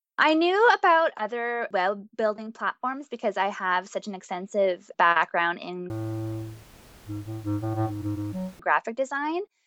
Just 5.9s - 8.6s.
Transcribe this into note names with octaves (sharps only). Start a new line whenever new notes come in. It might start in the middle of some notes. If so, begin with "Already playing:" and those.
Already playing: A2
G#2
A2
G#2
A2
A2
G#2
G#2
G#2
F#3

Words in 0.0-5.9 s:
I knew about other web building platforms because I have such an extensive background in